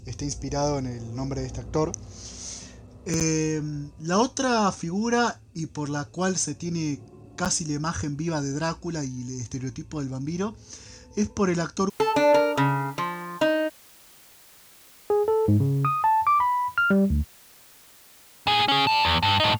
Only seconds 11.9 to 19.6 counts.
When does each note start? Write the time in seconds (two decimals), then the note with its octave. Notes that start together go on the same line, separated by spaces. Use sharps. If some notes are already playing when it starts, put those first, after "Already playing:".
12.00 A4
12.16 D4
12.34 A#4
12.57 C#3
12.98 F3
13.41 D#4
15.10 G#4
15.28 A4
15.48 G#2
15.60 C#3
15.85 D#6
16.04 A5
16.27 D6
16.40 B5
16.78 F6
16.90 G3
17.10 D2
18.47 A#2 G#4
18.68 C#4 G#4
18.87 G3 A5
19.05 E2
19.23 G2
19.40 A2 D#4